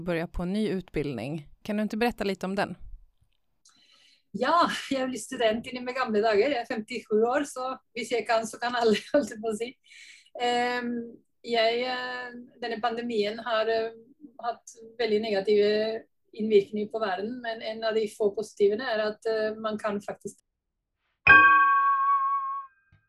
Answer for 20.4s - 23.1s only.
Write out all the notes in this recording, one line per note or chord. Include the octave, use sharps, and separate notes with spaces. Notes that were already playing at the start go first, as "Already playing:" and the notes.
C#6 G6 D#7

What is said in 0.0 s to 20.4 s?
att börja på en ny utbildning. Kan du inte berätta lite om den? Ja, jeg blir student i mine gamle dager. Jeg er 57 år, så hvis jeg kan, så kan alle, holdt jeg på å si. Um, jeg, eh, denne pandemien har uh, hatt veldig negative innvirkninger på verden, men en av de få positivene er at uh, man kan faktisk